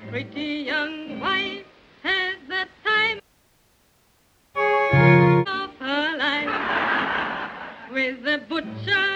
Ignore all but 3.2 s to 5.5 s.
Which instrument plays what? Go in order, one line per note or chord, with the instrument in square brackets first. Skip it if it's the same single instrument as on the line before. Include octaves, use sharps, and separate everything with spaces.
[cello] G#4 [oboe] C#5
[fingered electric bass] C#3 F3 [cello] F4 A#4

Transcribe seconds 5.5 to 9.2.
of with the butcher,